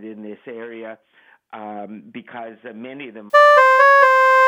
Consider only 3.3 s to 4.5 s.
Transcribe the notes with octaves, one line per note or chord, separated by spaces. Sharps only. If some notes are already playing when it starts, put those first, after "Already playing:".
D5
C5
C#5
C5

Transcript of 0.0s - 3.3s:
in this area um, because uh, many of them